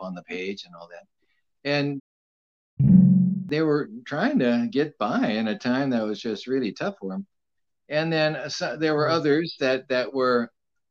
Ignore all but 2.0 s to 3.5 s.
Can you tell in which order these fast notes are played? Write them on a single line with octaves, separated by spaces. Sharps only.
C#3 G#3 F#3